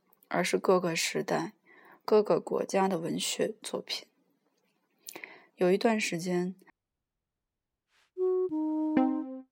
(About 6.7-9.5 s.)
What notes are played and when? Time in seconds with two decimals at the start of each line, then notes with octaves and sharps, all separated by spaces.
8.18 F#4
8.50 D#4
8.97 C4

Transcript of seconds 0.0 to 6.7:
而是各个时代、各个国家的文学作品。有一段时间，